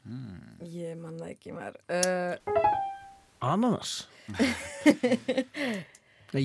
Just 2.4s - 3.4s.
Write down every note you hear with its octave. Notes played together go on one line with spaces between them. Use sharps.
G#4
E5
G#5
G5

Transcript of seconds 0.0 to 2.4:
Ég man það ekki maður uh,